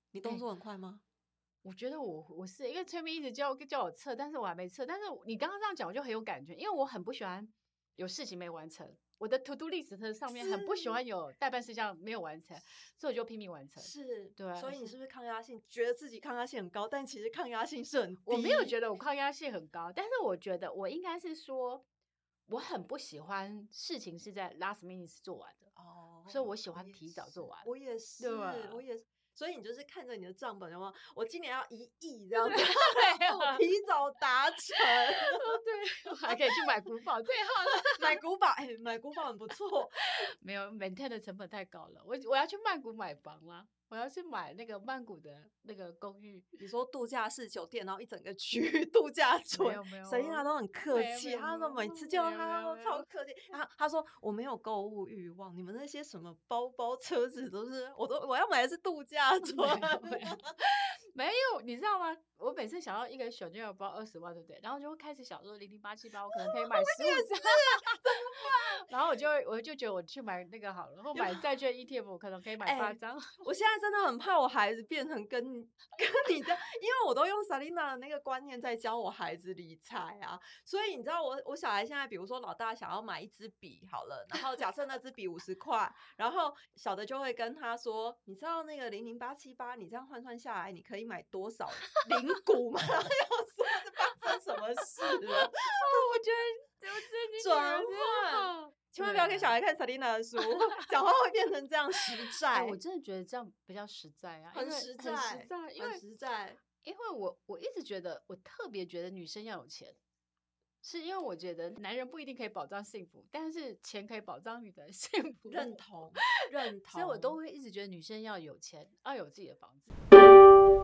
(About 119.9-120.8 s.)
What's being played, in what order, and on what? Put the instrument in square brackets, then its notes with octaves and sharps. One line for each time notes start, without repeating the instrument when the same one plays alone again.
[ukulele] G4 D5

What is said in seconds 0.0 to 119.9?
你动作很快吗？我觉得我我是因为崔明一直叫叫我测，但是我还没测。但是你刚刚这样讲，我就很有感觉，因为我很不喜欢有事情没完成。我的 to do list 的上面很不喜欢有待办事项没有完成，所以我就拼命完成。是，对。所以你是不是抗压性？觉得自己抗压性很高，但其实抗压性是很低。我没有觉得我抗压性很高，但是我觉得我应该是说。我很不喜欢事情是在 last minute 做完的哦，oh, 所以我喜欢提早做完。我也是，我也是，对吧？我也是。所以你就是看着你的账本，然后？我今年要一亿 这样子，我提早达成。对，我还可以去买古堡，最好了，买古堡，哎，买古堡很不错。没有，maintain 的成本太高了。我我要去曼谷买房了。我要去买那个曼谷的那个公寓，你说度假式酒店，然后一整个区度假村，没有没有，Selina 都很客气，他说每次见到他都超客气，然后他说我没有购物欲望，你们那些什么包包车子都是，我都我要买的是度假 村，没有，你知道吗？我每次想要一个小金额不二十万，对不对？然后就会开始想说零零八七八，我可能可以买十五张，然后我就我就觉得我去买那个好了，然后买债券 ETF，我可能可以买八张。我现在真的很怕我孩子变成跟 跟你的，因为我都用 Selina 的那个观念在教我孩子理财啊，所以你知道我我小孩现在，比如说老大想要买一支笔好了，然后假设那支笔五十块，然后小的就会跟他说，你知道那个零零八七八，你这样换算下来，你可以买多少 零？股嘛，然后又说是发生什么事了？我觉得就是转换，千万不要给小孩看 Selina 的书，讲话会变成这样实 在。我真的觉得这样比较实在啊，很实在，很实在，因为实在。因为我我一直觉得，我特别觉得女生要有钱，是因为我觉得男人不一定可以保障幸福，但是钱可以保障你的 幸福。认同，认同。所以我都会一直觉得女生要有钱，要有自己的房子。